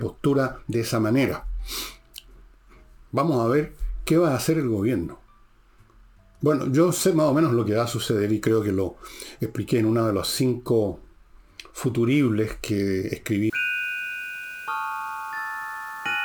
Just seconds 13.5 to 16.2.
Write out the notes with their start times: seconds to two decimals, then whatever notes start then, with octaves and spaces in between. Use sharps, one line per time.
13.53 F#6 G6 D7 D#7 F7
14.68 A5 C#6 D#6 F6
15.33 E6 A6
16.06 G#5 F6 F#6 A#6 D#7 F#7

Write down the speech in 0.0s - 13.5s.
postura de esa manera. Vamos a ver qué va a hacer el gobierno. Bueno, yo sé más o menos lo que va a suceder y creo que lo expliqué en uno de los cinco futuribles que escribí